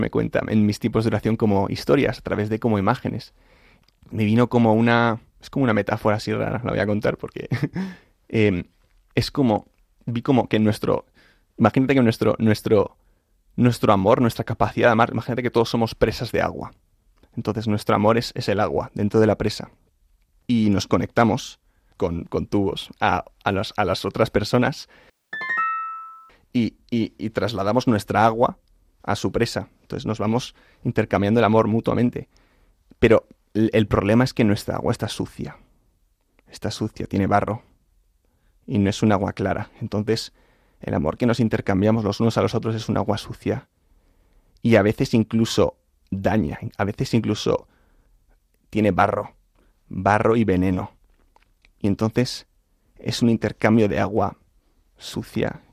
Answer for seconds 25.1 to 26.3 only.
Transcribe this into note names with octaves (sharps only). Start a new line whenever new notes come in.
A6
C6
A#6
E6